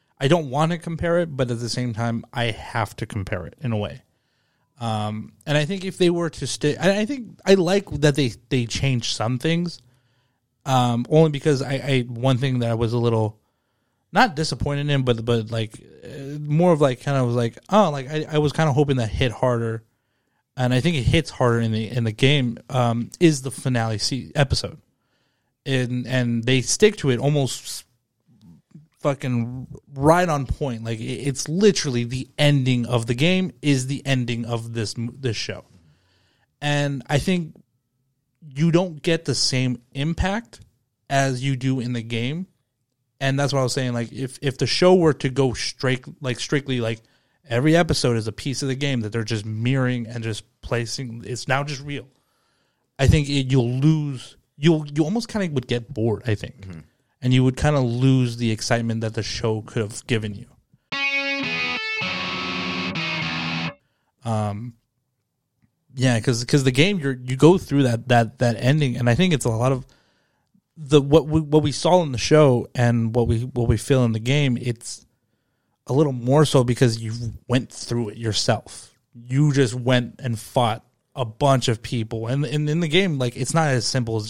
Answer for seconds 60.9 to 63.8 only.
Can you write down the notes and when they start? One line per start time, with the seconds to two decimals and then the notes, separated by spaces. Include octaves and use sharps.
60.93 C#4
61.44 B3 G#4
61.77 A4
62.02 F2 F#3
62.96 E3 D#4
63.22 E2 D#3